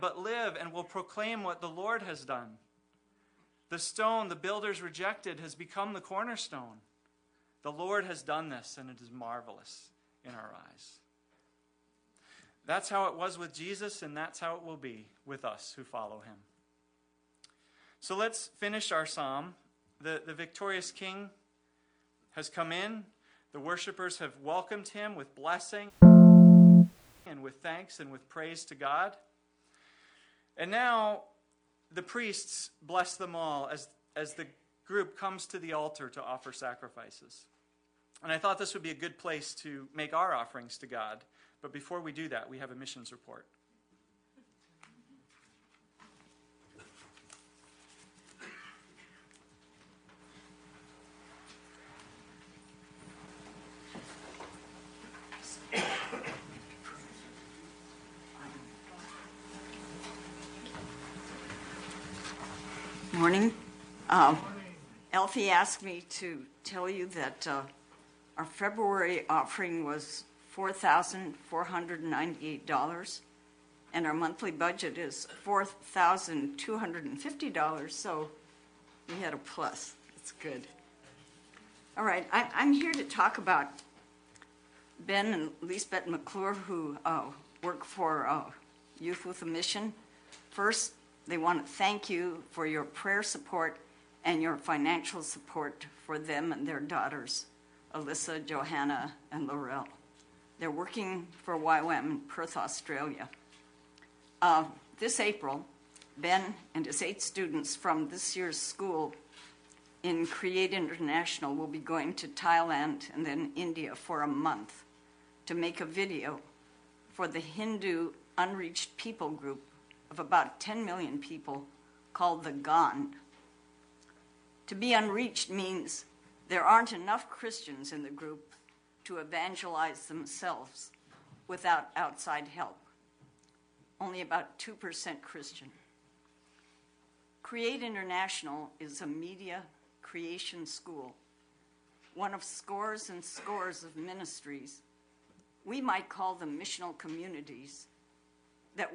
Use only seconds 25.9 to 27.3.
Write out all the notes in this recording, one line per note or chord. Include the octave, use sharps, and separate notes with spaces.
F3 A3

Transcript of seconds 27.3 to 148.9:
and with thanks and with praise to God. And now the priests bless them all as, as the group comes to the altar to offer sacrifices. And I thought this would be a good place to make our offerings to God. But before we do that, we have a missions report. Morning. Um, Elfie asked me to tell you that uh, our February offering was $4,498, and our monthly budget is $4,250, so we had a plus. It's good. All right, I, I'm here to talk about Ben and Lisbeth McClure, who uh, work for uh, Youth with a Mission. First, they want to thank you for your prayer support and your financial support for them and their daughters, Alyssa, Johanna, and Laurel. They're working for YWAM in Perth, Australia. Uh, this April, Ben and his eight students from this year's school in Create International will be going to Thailand and then India for a month to make a video for the Hindu Unreached People group of about 10 million people called the Gond. To be unreached means there aren't enough Christians in the group to evangelize themselves without outside help. Only about 2% Christian. Create International is a media creation school, one of scores and scores of ministries. We might call them missional communities that